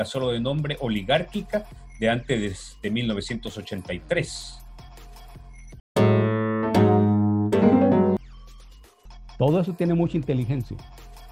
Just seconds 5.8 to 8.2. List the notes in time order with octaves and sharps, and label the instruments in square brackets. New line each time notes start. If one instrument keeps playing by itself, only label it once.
[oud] A2 [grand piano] F#3 G#3
[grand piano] A3
[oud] G#2 [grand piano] F#3 G#3
[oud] G2 [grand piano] G3 A3
[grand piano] G#3 A#3
A#3 C4
B3 C#4
F#3 G#3